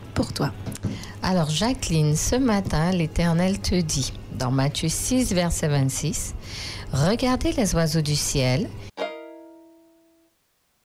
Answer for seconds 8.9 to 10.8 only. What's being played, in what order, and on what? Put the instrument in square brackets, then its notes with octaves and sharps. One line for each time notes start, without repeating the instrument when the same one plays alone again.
[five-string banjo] E4 A#4 C5 D#5 F5